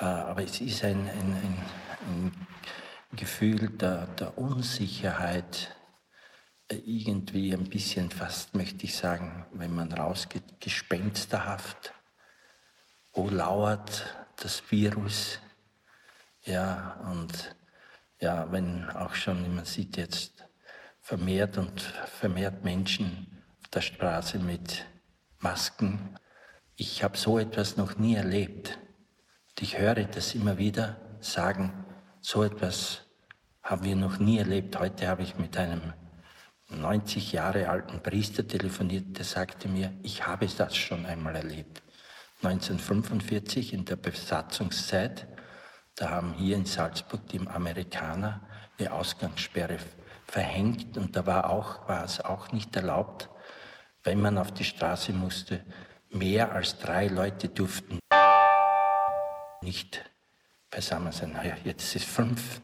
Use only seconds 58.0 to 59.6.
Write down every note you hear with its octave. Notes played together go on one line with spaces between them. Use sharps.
D5 G5 A5 D6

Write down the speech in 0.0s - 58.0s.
aber es ist ein, ein, ein, ein Gefühl der, der Unsicherheit, äh, irgendwie ein bisschen fast, möchte ich sagen, wenn man rausgeht, gespensterhaft wo lauert das Virus? Ja, und ja, wenn auch schon, man sieht jetzt vermehrt und vermehrt Menschen auf der Straße mit Masken. Ich habe so etwas noch nie erlebt. Und ich höre das immer wieder sagen, so etwas haben wir noch nie erlebt. Heute habe ich mit einem 90 Jahre alten Priester telefoniert, der sagte mir, ich habe das schon einmal erlebt. 1945 in der Besatzungszeit, da haben hier in Salzburg die Amerikaner die Ausgangssperre verhängt und da war, auch, war es auch nicht erlaubt, wenn man auf die Straße musste, mehr als drei Leute durften